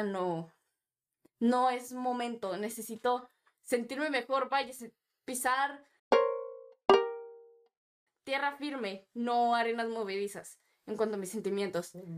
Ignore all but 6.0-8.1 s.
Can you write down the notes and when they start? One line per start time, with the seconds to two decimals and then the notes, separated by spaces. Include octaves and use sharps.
6.12 A#4 C5 C#5
6.89 G4 A#4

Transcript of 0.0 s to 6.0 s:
no, no es momento. Necesito sentirme mejor, vaya, pisar